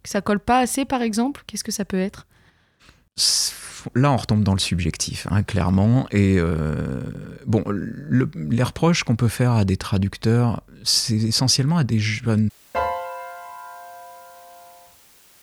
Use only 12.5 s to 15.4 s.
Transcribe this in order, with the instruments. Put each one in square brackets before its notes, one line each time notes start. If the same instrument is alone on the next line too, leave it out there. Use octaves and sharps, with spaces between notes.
[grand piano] C5 F5 A5 B5